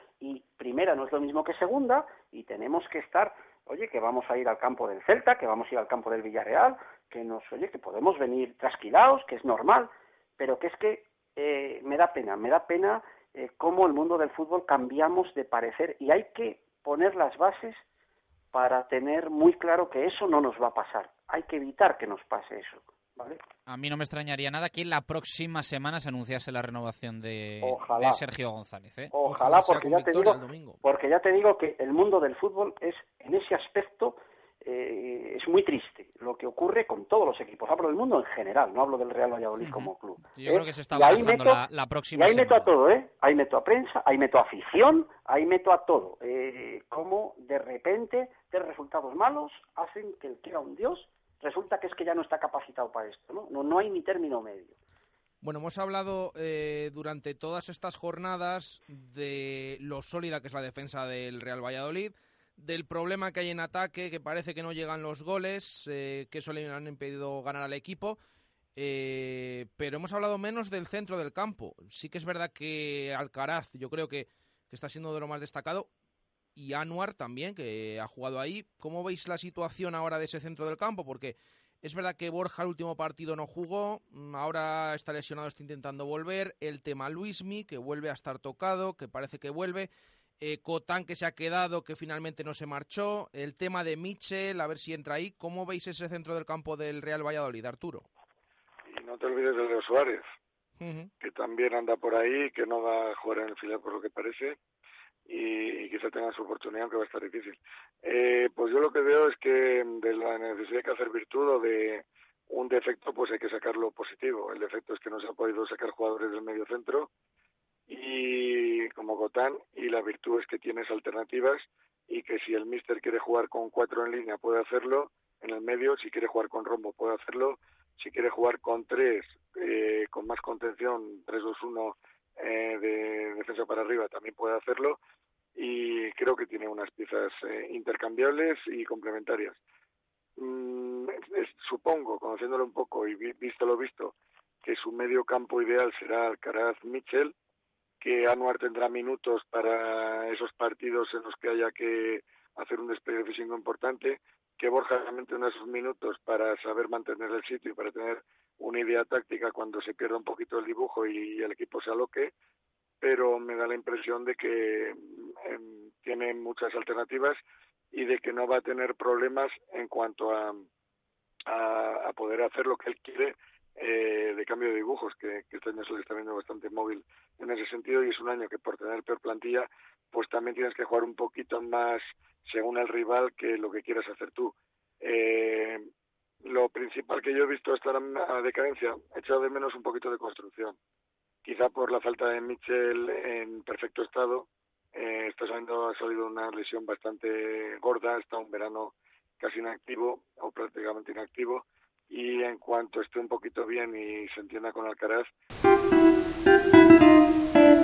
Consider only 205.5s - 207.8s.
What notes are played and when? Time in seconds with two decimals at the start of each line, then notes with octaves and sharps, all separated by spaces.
205.64 F4 G4
205.92 E4 F#4
206.46 F4 G4
206.73 E4 F#4
206.90 E4
207.01 D#4 F4
207.55 D4 E4